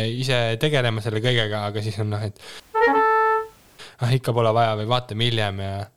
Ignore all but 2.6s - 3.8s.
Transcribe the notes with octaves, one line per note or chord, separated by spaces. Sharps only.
A4
A#4
C#4
A4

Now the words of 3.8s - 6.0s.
ah, ikka pole vaja või vaatame hiljem ja